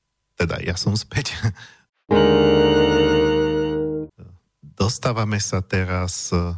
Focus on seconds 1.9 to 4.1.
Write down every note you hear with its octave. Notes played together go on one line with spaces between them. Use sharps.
D#2 D3 D#3 G#3 A#4 A#5 F#6